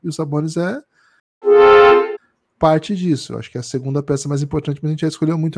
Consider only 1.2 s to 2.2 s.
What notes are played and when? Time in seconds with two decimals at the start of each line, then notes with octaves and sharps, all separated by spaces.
1.44 C4 F4 G#4 A4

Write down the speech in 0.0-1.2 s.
E o Sabonis é